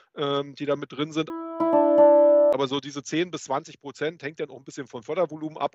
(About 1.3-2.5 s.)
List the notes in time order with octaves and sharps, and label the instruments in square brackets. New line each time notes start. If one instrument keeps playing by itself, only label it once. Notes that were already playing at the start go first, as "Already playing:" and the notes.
Already playing: [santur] E4
E4
D4
D4